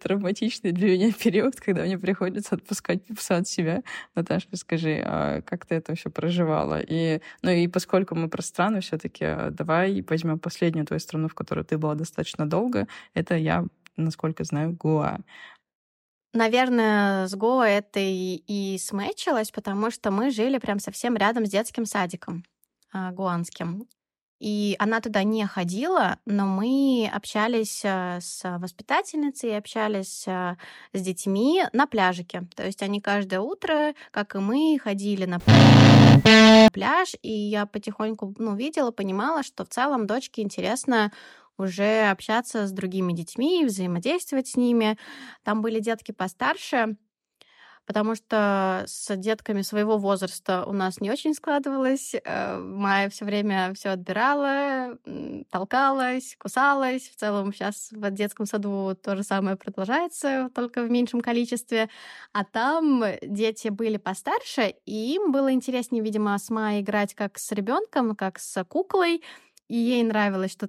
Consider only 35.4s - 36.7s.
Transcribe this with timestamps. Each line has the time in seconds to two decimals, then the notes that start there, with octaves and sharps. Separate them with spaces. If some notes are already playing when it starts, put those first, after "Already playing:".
35.48 A2 C#3
36.26 A3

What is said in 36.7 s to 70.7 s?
пляж, и я потихоньку ну, видела, понимала, что в целом дочке интересно уже общаться с другими детьми, взаимодействовать с ними. Там были детки постарше, потому что с детками своего возраста у нас не очень складывалось. Э, Майя все время все отбирала, толкалась, кусалась. В целом сейчас в детском саду то же самое продолжается, только в меньшем количестве. А там дети были постарше, и им было интереснее, видимо, с Майей играть как с ребенком, как с куклой. И ей нравилось, что